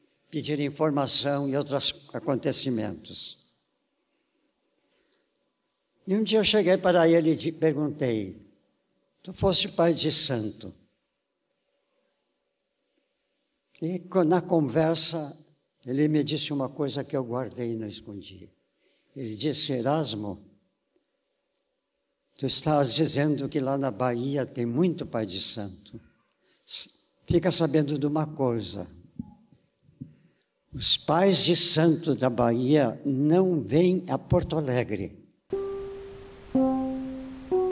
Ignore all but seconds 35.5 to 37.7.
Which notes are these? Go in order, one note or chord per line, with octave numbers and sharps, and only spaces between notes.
G4
C4
F#4